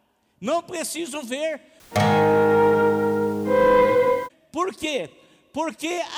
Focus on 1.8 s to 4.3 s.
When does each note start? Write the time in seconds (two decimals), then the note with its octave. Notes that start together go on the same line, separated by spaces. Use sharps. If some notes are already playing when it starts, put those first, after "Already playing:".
1.96 G#2 D#3 A#4
3.47 B4 C5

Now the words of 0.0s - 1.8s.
Não preciso ver.